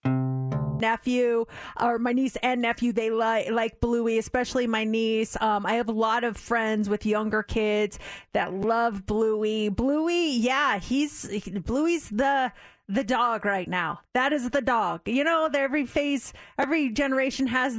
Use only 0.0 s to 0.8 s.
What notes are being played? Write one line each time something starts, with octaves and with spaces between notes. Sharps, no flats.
C3
D2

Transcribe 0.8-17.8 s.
nephew, or my niece and nephew, they like like Bluey, especially my niece. Um, I have a lot of friends with younger kids that love Bluey. Bluey, yeah, he's Bluey's the the dog right now. That is the dog. You know, every phase, every generation has